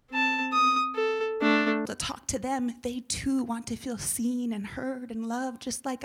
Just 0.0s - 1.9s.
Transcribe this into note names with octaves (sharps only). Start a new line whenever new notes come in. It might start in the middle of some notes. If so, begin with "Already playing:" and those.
C4 A5
D#6
A4
A3 D4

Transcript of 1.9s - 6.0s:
to talk to them. They too want to feel seen and heard and loved, just like